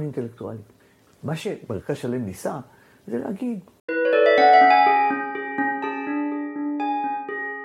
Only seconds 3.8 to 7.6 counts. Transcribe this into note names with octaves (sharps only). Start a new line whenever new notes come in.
E4 B4
C#5
A4 D5
E5
C#4 F#5
E5
C#4
G#5
G#4
C#4
G#4
C#4
G#4 A5
D4
G#4
D4
G#4 G#5
C#4
G#4